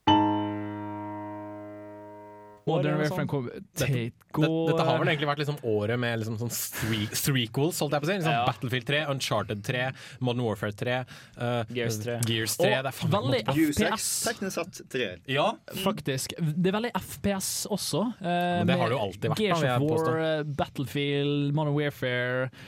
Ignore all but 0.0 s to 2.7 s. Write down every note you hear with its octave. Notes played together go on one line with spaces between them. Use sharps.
G#2 A5 F#7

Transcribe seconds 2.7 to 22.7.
Modern Warfare kom Dette, dette har vel egentlig vært liksom året med liksom sånn three- threequels, holdt jeg på å si. Liksom Ja. Battlefield 3, Uncharted 3, Modern Warfare 3, uh, Gears 3. Gears 3 Og det er veldig FPS. teknisk sett tre. Ja, Faktisk. Det er veldig FPS også. eh, det har det jo alltid vært, Gears of War, eh, Battlefield, Modern Warfare,